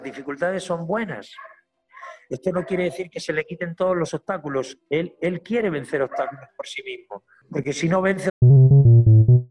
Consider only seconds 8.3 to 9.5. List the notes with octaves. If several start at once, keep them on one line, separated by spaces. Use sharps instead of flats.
B2
C#3
C3
C#3
A#2
A2
B2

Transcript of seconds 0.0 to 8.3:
dificultades son buenas. Esto no quiere decir que se le quiten todos los obstáculos. Él, él quiere vencer obstáculos por sí mismo, porque si no vence